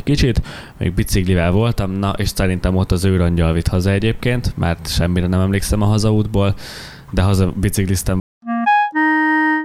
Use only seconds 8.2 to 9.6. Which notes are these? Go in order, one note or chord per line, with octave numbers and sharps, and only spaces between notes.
A#3
G#5
D#4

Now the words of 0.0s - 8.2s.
kicsit. Még biciklivel voltam, na, és szerintem ott az őrangyal vitt haza egyébként, mert semmire nem emlékszem a hazaútból, de haza bicikliztem